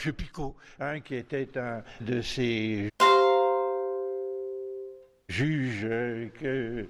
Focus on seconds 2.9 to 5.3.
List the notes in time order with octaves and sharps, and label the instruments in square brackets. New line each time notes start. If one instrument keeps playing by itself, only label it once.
[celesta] G4 [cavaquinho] C5 F5 A#5